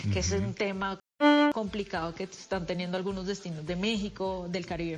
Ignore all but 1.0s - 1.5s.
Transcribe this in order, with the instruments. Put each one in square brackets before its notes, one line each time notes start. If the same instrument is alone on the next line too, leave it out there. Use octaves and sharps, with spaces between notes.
[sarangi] D4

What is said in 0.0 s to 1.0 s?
que es un tema